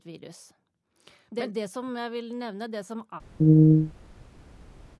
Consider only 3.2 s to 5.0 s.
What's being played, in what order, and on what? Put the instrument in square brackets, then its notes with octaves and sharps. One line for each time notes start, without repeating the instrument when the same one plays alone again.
[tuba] D#3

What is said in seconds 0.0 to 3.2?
virus. Det, det, som jeg vil nevne, det som,